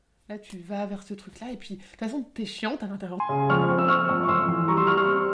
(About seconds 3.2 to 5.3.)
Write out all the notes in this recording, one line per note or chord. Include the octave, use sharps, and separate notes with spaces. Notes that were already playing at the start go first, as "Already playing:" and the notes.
Already playing: G#5 C6
C#3
F2 C#6 F6
C4
E6
C4 C#6 F6
F2
C#6
F2 C6 E6
E3
G3 A#5 C#6
C6 E6
G3 C#6 F6
C#6 F6
C4